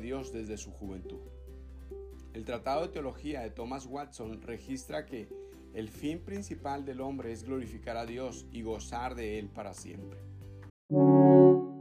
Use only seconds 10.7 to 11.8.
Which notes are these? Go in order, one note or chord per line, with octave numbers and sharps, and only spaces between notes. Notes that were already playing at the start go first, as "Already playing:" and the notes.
D3 F#3 C#4
F#4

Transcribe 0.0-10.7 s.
Dios desde su juventud. El Tratado de Teología de Thomas Watson registra que el fin principal del hombre es glorificar a Dios y gozar de Él para siempre.